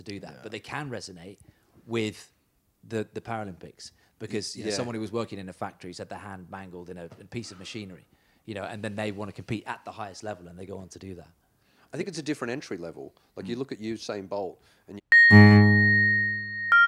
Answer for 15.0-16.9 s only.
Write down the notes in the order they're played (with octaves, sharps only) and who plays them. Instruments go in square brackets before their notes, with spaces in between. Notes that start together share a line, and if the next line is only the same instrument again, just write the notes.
[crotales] A#6
[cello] G#2
[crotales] F6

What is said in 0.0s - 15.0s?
do that, but they can resonate with the the Paralympics because you know, Yeah. someone who was working in a factory had their hand mangled in a, a piece of machinery, you know, and then they want to compete at the highest level and they go on to do that. I think it's a different entry level. Like Mm. you look at Usain Bolt and